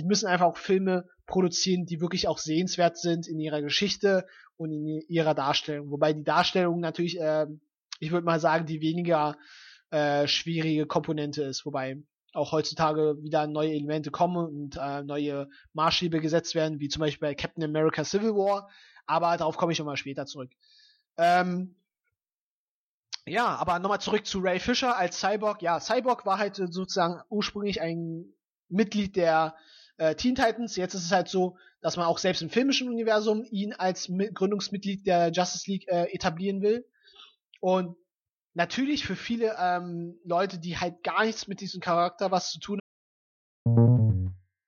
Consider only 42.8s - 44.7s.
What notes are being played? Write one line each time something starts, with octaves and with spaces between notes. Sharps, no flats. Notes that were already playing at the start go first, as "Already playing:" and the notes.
A#2
A#2
B2
A2
F#2